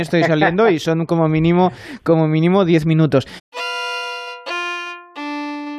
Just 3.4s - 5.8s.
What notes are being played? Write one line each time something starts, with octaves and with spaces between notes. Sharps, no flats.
B4 F5
F4
D4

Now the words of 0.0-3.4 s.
estoy saliendo y son como mínimo como mínimo 10 minutos.